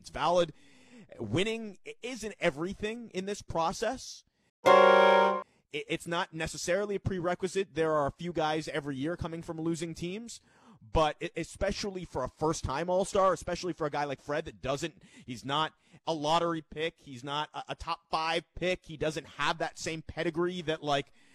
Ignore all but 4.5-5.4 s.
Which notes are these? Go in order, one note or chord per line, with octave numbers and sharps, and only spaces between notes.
G3 F#4 A#4 C5 C#5